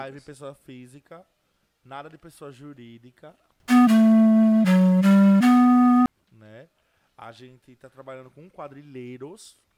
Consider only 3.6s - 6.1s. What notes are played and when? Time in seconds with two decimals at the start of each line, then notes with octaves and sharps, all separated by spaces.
3.69 B3
3.88 A3
4.65 F#3
5.02 G3
5.42 B3